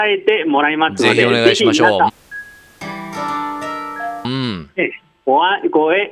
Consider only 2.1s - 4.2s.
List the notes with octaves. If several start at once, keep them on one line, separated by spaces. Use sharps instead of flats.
G#6
E3 G3
D4 A4 A#4 D5 B5
D4
A#4 D#5 E5
F5 G#6